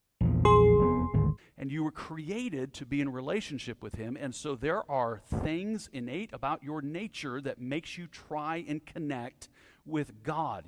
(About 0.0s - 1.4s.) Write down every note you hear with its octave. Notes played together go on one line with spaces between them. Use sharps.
A#1 E2 F3
G#4 C6
F1 E2 B3
G#1 D2 A2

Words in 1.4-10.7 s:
and you were created to be in relationship with Him. And so there are things innate about your nature that makes you try and connect with God.